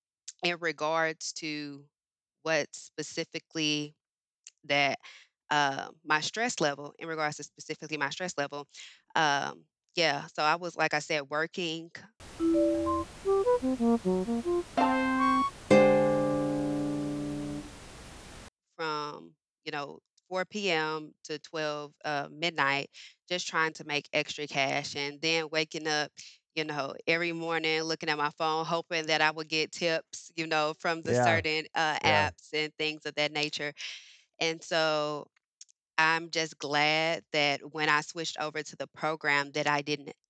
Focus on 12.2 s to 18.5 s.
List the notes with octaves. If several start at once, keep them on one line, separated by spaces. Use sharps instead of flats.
E4
D5
E2
C6
G4
B4
C4
A#3
F#3
A#3
F4
C4 C5 F5 A5
C#6
D3 G#3 D4 G4 C5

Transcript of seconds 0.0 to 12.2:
in regards to what specifically that, uh, my stress level in regards to specifically my stress level, um, yeah, so I was, like I said, working